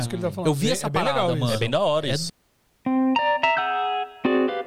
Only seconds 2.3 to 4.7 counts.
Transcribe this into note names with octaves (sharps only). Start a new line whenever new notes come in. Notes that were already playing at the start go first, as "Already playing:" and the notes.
C4
D5 A#5
E5 A#5
G#4 F#5 E6 G6
C4 F#4 G#4 D5
G4 B4 F5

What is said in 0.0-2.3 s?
isso que ele tá falando. Eu vi É- essa é bem parada, legal isso. mano. É bem da hora É isso.